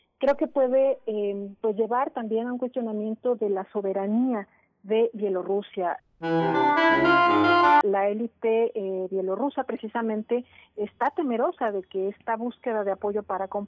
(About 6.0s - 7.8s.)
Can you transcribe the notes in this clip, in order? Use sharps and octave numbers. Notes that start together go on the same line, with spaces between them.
E3
C3
D4
E4
C#2
F4
G#2
F4
D4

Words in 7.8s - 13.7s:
La élite eh, bielorrusa precisamente está temerosa de que esta búsqueda de apoyo para con